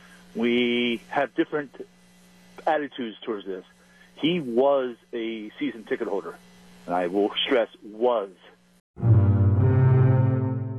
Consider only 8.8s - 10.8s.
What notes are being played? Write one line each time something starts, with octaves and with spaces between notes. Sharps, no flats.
G2 A#2
A2 C3